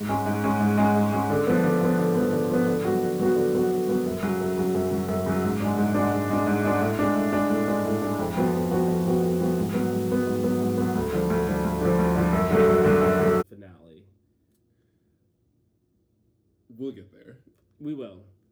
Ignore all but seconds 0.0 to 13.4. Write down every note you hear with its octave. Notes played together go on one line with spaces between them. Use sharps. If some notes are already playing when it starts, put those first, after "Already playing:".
Already playing: G#2
G#3 C#4
G#2
G#3 C#4
G#2
G#3 C#4
G#2
G#3 C#4
D3
F3 B3
D3
F3 B3
D3
F3 B3
D3
F3 B3
D3
F#3 B3 F#4
D3
F#3 B3 F#4
D3
F#3 B3 F#4
D3
F#3 B3 F#4
F#2
C#3 F#3
F#2
C#3 F#3
F#2
C#3 F#3
F#2
C#3 F#3
G#2
G#3 D4
G#2
G#3 D4
G#2
G#3 D4
G#2
G#3 D4
A2
G#3 D4
A2
G#3 D4
A2
G#3 D4
A2
G#3 D4
F2
F3 B3 F#4
F2
F3 B3 F#4
F2
F3 B3 F#4
F2
F3 B3 F#4
G#2
F#3 B3
G#2
F#3 B3
G#2
F#3 B3
G#2
F#3 B3
D2
D3 F3
D2
D3 F3
D2
D3 F3
D2
D3 F3
F#2
D3 F#3 A3
F#2
D3 F#3 A3
F#2
D3 F#3 A3